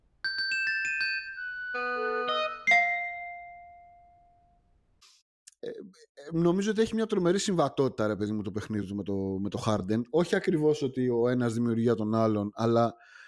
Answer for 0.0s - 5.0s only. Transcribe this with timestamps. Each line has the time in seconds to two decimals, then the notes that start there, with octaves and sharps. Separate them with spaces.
0.24 G6
0.38 G6
0.52 E7
0.67 A6
0.85 D#7
1.01 G6
1.37 F#6
1.74 B3
1.96 A4
2.29 D#5 E6
2.67 F5 C7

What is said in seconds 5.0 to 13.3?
Ε, ε, νομίζω ότι έχει μια τρομερή συμβατότητα, ρε παιδί μου, το παιχνίδι του με το, με το Harden. Όχι ακριβώς ότι ο ένας δημιουργεί τον άλλον, αλλά